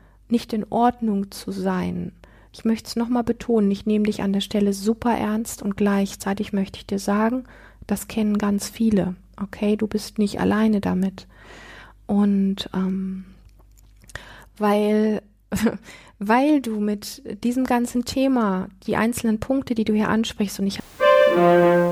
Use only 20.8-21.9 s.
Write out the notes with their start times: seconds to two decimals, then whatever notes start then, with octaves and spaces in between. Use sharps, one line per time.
21.00 C5 D5
21.32 F3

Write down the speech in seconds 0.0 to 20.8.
nicht in Ordnung zu sein, ich möchte es nochmal betonen, ich nehme dich an der Stelle super ernst und gleichzeitig möchte ich dir sagen, das kennen ganz viele. Okay, du bist nicht alleine damit. Und ähm, weil, weil du mit diesem ganzen Thema, die einzelnen Punkte, die du hier ansprichst, und ich